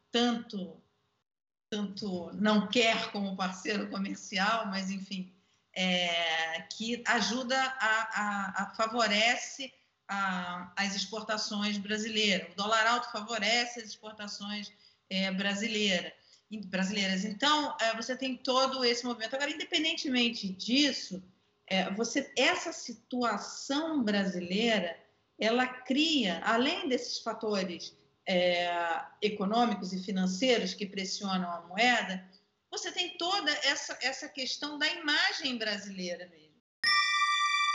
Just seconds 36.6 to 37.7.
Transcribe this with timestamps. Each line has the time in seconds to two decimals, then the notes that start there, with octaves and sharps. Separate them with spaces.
36.84 D6 A#6 B6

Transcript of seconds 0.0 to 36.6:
tanto tanto não quer como parceiro comercial, mas enfim, é, que ajuda a, a, a favorece a, as exportações brasileiras. O dólar alto favorece as exportações é, brasileira, brasileiras. Então, é, você tem todo esse movimento. Agora, independentemente disso, é, você essa situação brasileira, ela cria, além desses fatores é, econômicos e financeiros que pressionam a moeda, você tem toda essa, essa questão da imagem brasileira mesmo.